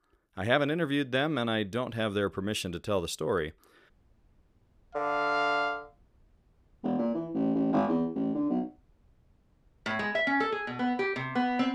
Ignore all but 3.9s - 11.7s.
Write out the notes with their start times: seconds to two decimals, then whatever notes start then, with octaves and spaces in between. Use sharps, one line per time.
4.95 D3 F5
6.83 E1
6.98 A#2
7.14 E3
7.34 A1
7.55 A1
7.72 G#1
7.88 E2
8.15 A1
8.34 D3
8.50 B1
9.86 A2
9.99 G#3
10.15 E5
10.27 C#4
10.40 A4
10.52 G#4
10.67 B2
10.79 B3
10.99 G4
11.16 C3
11.35 B3
11.59 C4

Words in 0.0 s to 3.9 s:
I haven't interviewed them, and I don't have their permission to tell the story,